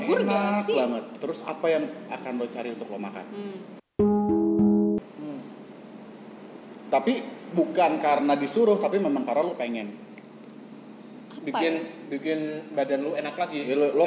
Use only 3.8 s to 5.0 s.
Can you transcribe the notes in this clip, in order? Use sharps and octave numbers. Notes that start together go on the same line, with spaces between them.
G#3 G#4
E4
G#3